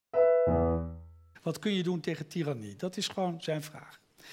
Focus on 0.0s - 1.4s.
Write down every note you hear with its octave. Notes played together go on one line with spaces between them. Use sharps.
B4 E5
E2 E3 B3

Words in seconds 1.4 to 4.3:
Wat kun je doen tegen tirannie? Dat is gewoon zijn vraag.